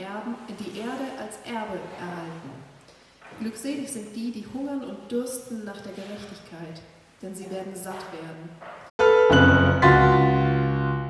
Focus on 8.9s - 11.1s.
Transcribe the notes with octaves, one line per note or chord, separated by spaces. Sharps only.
A4 B4 B5 F6
F#1 F2 C#3 F#6 F#7
C#2 F4 F#4 C6 A6 B6